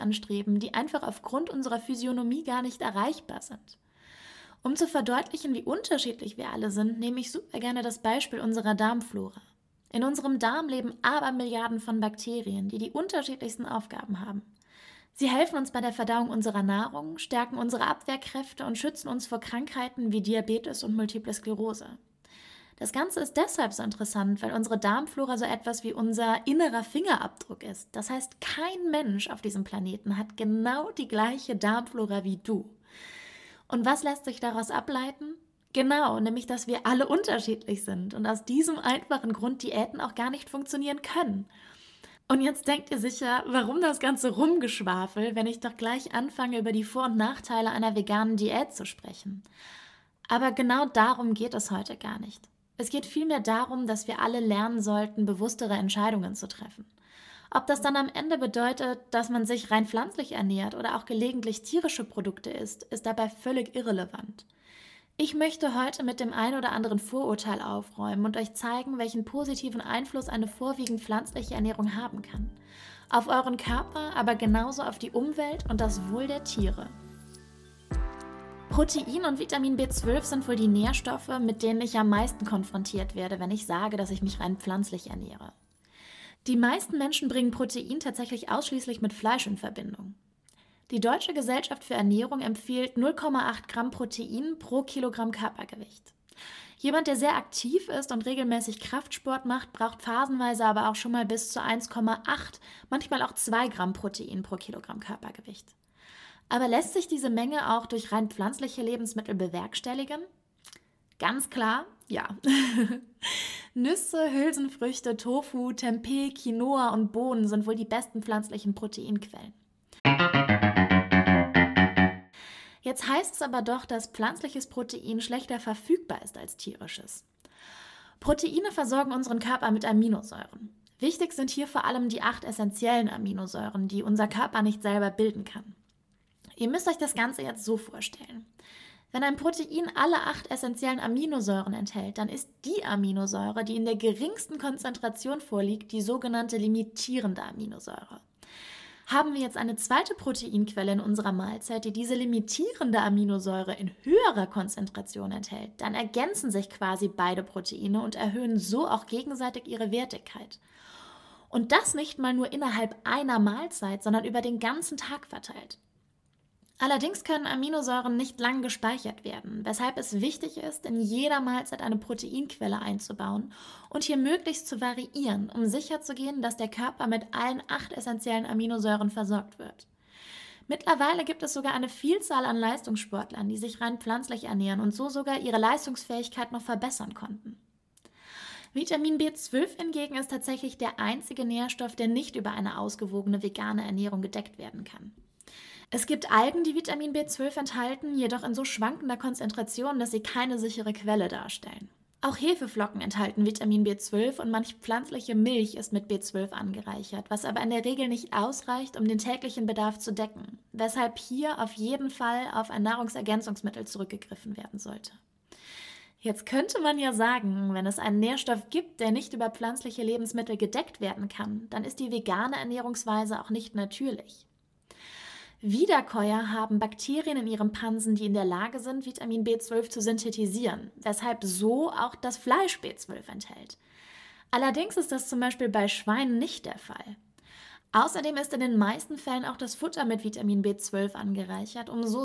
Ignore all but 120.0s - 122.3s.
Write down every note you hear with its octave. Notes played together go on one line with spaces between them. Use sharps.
C#3
F3
C#3
G#2
G#2
F#2
F#2
F#2
F#2
F2
F2
F#2
F#2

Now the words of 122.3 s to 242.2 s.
Jetzt heißt es aber doch, dass pflanzliches Protein schlechter verfügbar ist als tierisches. Proteine versorgen unseren Körper mit Aminosäuren. Wichtig sind hier vor allem die acht essentiellen Aminosäuren, die unser Körper nicht selber bilden kann. Ihr müsst euch das Ganze jetzt so vorstellen. Wenn ein Protein alle acht essentiellen Aminosäuren enthält, dann ist die Aminosäure, die in der geringsten Konzentration vorliegt, die sogenannte limitierende Aminosäure. Haben wir jetzt eine zweite Proteinquelle in unserer Mahlzeit, die diese limitierende Aminosäure in höherer Konzentration enthält, dann ergänzen sich quasi beide Proteine und erhöhen so auch gegenseitig ihre Wertigkeit. Und das nicht mal nur innerhalb einer Mahlzeit, sondern über den ganzen Tag verteilt. Allerdings können Aminosäuren nicht lang gespeichert werden, weshalb es wichtig ist, in jeder Mahlzeit eine Proteinquelle einzubauen und hier möglichst zu variieren, um sicherzugehen, dass der Körper mit allen acht essentiellen Aminosäuren versorgt wird. Mittlerweile gibt es sogar eine Vielzahl an Leistungssportlern, die sich rein pflanzlich ernähren und so sogar ihre Leistungsfähigkeit noch verbessern konnten. Vitamin B12 hingegen ist tatsächlich der einzige Nährstoff, der nicht über eine ausgewogene vegane Ernährung gedeckt werden kann. Es gibt Algen, die Vitamin B12 enthalten, jedoch in so schwankender Konzentration, dass sie keine sichere Quelle darstellen. Auch Hefeflocken enthalten Vitamin B12 und manch pflanzliche Milch ist mit B12 angereichert, was aber in der Regel nicht ausreicht, um den täglichen Bedarf zu decken, weshalb hier auf jeden Fall auf ein Nahrungsergänzungsmittel zurückgegriffen werden sollte. Jetzt könnte man ja sagen, wenn es einen Nährstoff gibt, der nicht über pflanzliche Lebensmittel gedeckt werden kann, dann ist die vegane Ernährungsweise auch nicht natürlich. Wiederkäuer haben Bakterien in ihrem Pansen, die in der Lage sind, Vitamin B12 zu synthetisieren, weshalb so auch das Fleisch B12 enthält. Allerdings ist das zum Beispiel bei Schweinen nicht der Fall. Außerdem ist in den meisten Fällen auch das Futter mit Vitamin B12 angereichert, um so